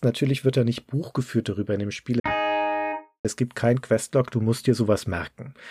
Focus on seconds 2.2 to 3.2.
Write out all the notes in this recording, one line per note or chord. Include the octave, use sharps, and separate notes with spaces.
D#4 G#4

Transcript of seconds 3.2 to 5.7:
Es gibt kein Questlog, du musst dir sowas merken.